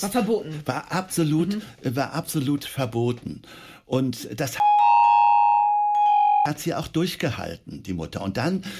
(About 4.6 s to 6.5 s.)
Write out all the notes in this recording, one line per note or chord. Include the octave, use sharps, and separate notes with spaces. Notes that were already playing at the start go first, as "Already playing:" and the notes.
Already playing: G#5
A#5
G#5
G#5
G5